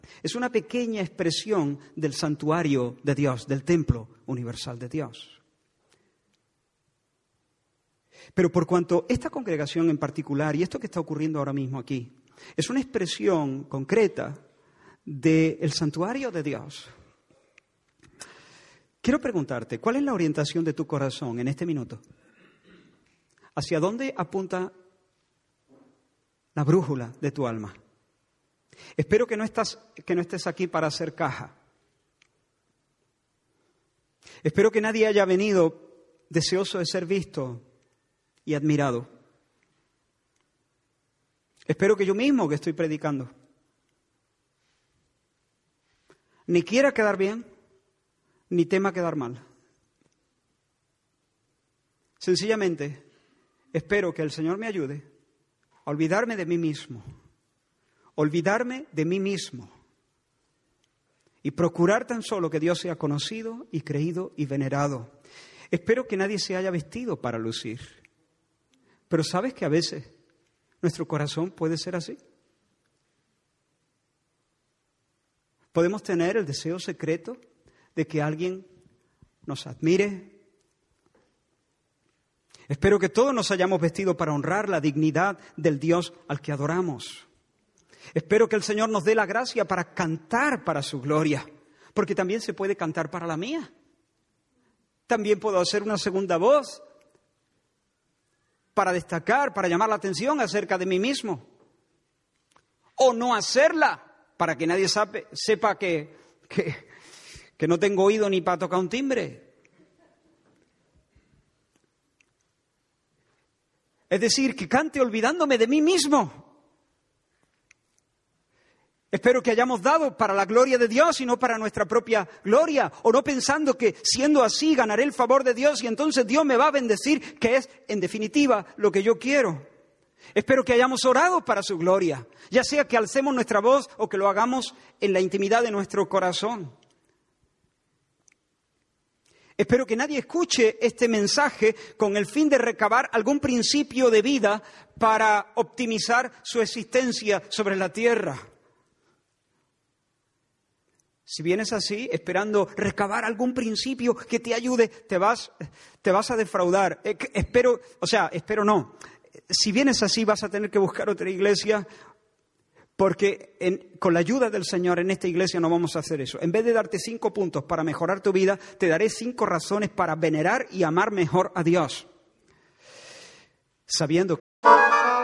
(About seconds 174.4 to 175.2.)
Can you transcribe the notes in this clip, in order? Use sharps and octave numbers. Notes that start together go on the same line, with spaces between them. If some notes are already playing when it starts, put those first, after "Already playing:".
A3 A#3 D4 B4
G#5
A#4 D5 D6 D#6
B3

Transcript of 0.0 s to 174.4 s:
es una pequeña expresión del santuario de Dios, del templo universal de Dios. Pero por cuanto esta congregación en particular, y esto que está ocurriendo ahora mismo aquí, es una expresión concreta del santuario de Dios, Quiero preguntarte, ¿cuál es la orientación de tu corazón en este minuto? ¿Hacia dónde apunta la brújula de tu alma? Espero que no, estás, que no estés aquí para hacer caja. Espero que nadie haya venido deseoso de ser visto y admirado. Espero que yo mismo que estoy predicando ni quiera quedar bien, ni tema quedar mal. Sencillamente, espero que el Señor me ayude a olvidarme de mí mismo, olvidarme de mí mismo y procurar tan solo que Dios sea conocido y creído y venerado. Espero que nadie se haya vestido para lucir, pero sabes que a veces nuestro corazón puede ser así. Podemos tener el deseo secreto de que alguien nos admire. Espero que todos nos hayamos vestido para honrar la dignidad del Dios al que adoramos. Espero que el Señor nos dé la gracia para cantar para su gloria, porque también se puede cantar para la mía. También puedo hacer una segunda voz para destacar, para llamar la atención acerca de mí mismo. O no hacerla para que nadie sepa que, no tengo oído ni para tocar un timbre. Es decir, que cante olvidándome de mí mismo. Espero que hayamos dado para la gloria de Dios y no para nuestra propia gloria, o no pensando que siendo así ganaré el favor de Dios y entonces Dios me va a bendecir, que es en definitiva lo que yo quiero. Espero que hayamos orado para su gloria, ya sea que alcemos nuestra voz o que lo hagamos en la intimidad de nuestro corazón. Espero que nadie escuche este mensaje con el fin de recabar algún principio de vida para optimizar su existencia sobre la tierra. Si vienes así, esperando recabar algún principio que te ayude, te vas, te vas a defraudar. Eh, espero, o sea, espero no si vienes así vas a tener que buscar otra iglesia porque con la ayuda del Señor en esta iglesia no vamos a hacer eso. En vez de darte cinco puntos para mejorar tu vida, te daré cinco razones para venerar y amar mejor a Dios, sabiendo